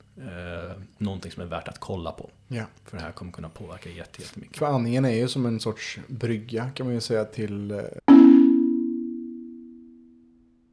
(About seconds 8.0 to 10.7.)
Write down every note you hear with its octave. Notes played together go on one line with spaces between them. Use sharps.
B3 C#4 E4